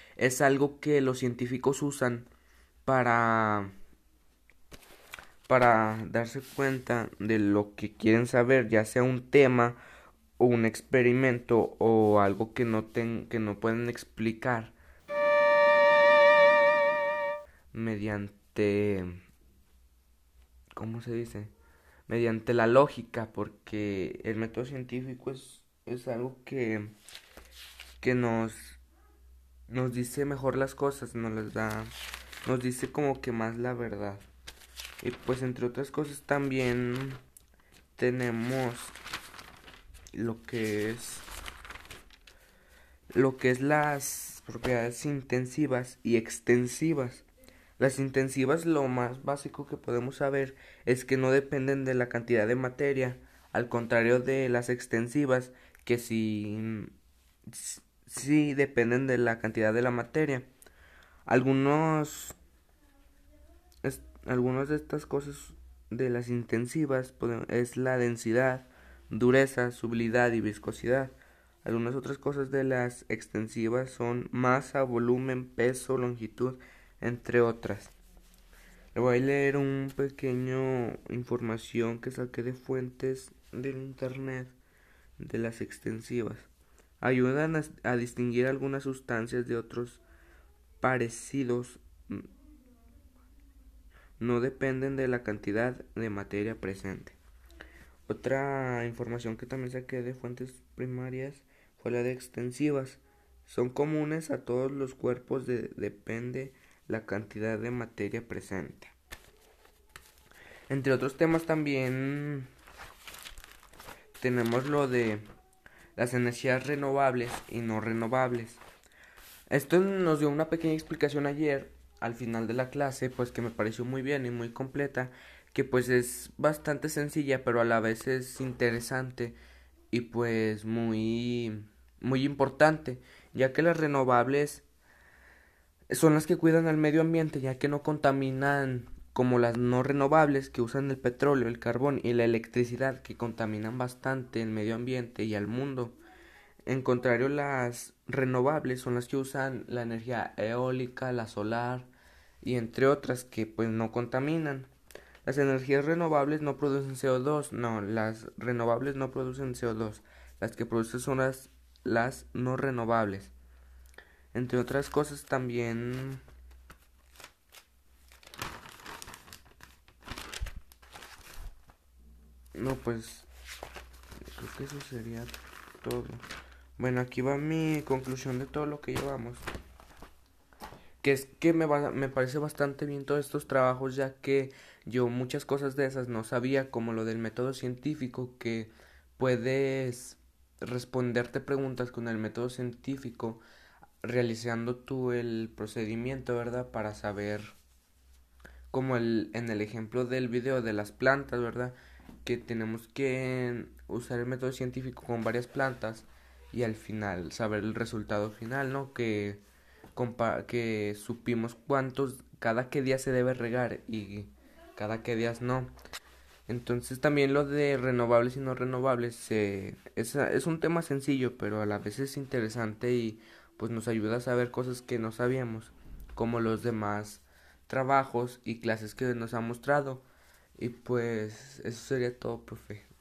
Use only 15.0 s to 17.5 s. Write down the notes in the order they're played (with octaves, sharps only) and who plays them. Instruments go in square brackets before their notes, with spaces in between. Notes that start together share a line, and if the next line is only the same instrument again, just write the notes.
[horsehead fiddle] D5 A#5